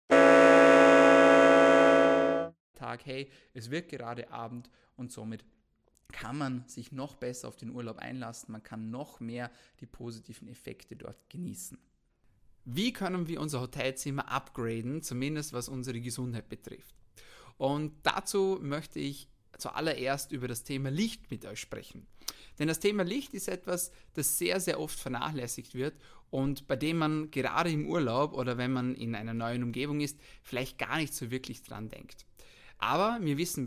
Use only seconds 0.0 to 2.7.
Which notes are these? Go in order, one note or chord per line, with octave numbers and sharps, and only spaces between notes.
F2 E3 C#4